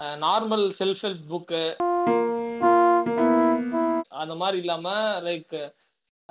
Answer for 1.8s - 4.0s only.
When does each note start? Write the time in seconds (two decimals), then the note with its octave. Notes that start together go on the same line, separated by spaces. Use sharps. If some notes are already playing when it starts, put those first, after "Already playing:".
Already playing: F4
2.07 A#3
2.62 A#3 F4
3.06 A#3
3.17 B3 E4
3.73 E4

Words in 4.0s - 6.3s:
அந்த மாதிரி இல்லாமல் லைக்